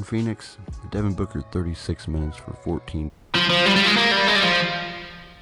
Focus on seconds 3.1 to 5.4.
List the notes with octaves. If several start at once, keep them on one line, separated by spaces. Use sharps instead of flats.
F3
F3
G3
G3
G#3
A#3
G3
G#3
G3
F3